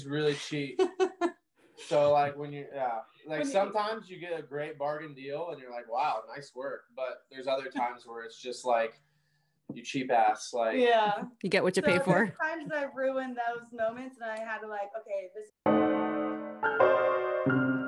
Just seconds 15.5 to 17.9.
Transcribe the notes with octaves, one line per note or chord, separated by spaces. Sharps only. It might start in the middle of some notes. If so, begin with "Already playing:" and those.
A3 D#4 C5 D5 F#5
A4 F6 G6
F#4 C5 D5 D#5 C#6
C3 F6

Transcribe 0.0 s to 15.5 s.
really cheap. so like when you yeah, like when sometimes you, you get a great bargain deal, and you're like, wow, nice work. But there's other times where it's just like you cheap ass. Like yeah, you get what you so pay for. Times I ruined those moments, and I had to like, okay, this